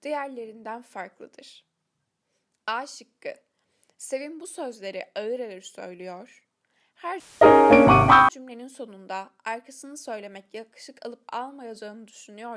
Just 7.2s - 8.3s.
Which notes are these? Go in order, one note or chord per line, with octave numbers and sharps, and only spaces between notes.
C#4 D#4 G#4 A#4 D#5
A#3 C#4 D4 D7
G#1 C3 F#5 C#6 D6 D#7
G5 B5 C#6 D#6 E6 G6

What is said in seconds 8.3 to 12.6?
cümlenin sonunda arkasını söylemek yakışık alıp almayacağını düşünüyor